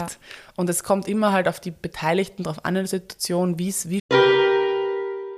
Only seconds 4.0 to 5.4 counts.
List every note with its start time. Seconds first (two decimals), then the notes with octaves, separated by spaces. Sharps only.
4.11 G4 A#4 B4